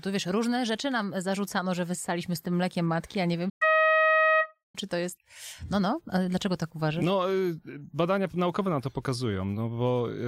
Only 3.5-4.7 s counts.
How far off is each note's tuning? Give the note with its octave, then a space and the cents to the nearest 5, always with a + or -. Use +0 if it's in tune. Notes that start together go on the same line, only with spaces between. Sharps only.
D#5 +25